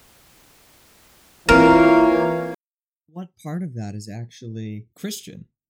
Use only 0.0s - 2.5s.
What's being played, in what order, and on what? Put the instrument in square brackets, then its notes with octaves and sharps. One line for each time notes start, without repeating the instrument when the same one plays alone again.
[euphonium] E3 [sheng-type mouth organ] A#3 C#5 F5 [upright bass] C4 F4 [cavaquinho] A#4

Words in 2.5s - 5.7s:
What part of that is actually Christian?